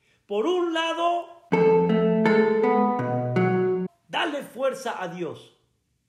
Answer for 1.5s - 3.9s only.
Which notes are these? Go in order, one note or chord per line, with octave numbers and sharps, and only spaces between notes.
F2 A4
A3
G#3 A4
B3
B2
F#3